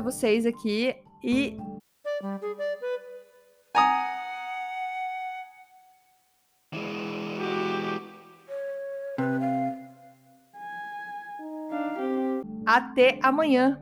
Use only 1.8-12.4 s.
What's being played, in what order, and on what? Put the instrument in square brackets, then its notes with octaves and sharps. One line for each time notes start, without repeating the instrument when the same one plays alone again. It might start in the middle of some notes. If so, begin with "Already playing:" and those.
[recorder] D5
G3
G#4
D5
B4
[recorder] F#5 [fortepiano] G#5 A#5 D#6
[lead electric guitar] E3 G#3
[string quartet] F#4 G4
[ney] C#5
[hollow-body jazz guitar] C3 [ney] B4
[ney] F5
[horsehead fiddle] G#5
[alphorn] D#4
[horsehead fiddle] D4 F5
[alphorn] C4 [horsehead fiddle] G4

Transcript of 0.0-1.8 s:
vocês aqui. E